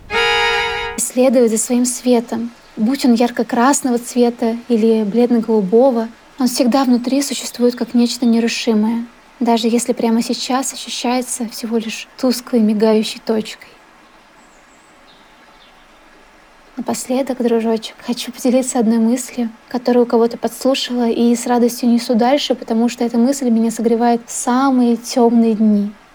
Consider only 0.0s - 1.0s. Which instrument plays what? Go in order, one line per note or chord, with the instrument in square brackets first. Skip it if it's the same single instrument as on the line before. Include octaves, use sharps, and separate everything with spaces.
[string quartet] G#4 A#4 F#5 G#5 A#5 B5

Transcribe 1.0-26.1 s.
следовать за своим светом. Будь он ярко-красного цвета или бледно-голубого, он всегда внутри существует как нечто нерушимое даже если прямо сейчас ощущается всего лишь тусклой мигающей точкой. Напоследок, дружочек, хочу поделиться одной мыслью, которую у кого-то подслушала и с радостью несу дальше, потому что эта мысль меня согревает в самые темные дни.